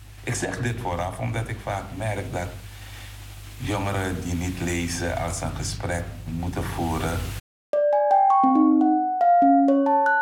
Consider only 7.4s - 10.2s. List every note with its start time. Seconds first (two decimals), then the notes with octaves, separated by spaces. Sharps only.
7.73 D5
7.93 G#5
8.11 G5
8.30 C#6
8.44 C4
8.55 D#4
8.81 F#5
9.21 F5
9.42 C#4
9.68 C#5
9.86 A5
10.06 F#6